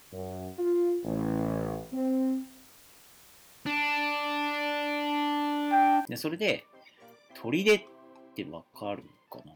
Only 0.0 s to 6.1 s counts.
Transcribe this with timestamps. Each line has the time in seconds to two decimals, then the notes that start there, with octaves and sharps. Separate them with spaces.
0.12 F#2
0.58 F4
1.04 A1
1.93 C4
3.66 D4
5.72 G5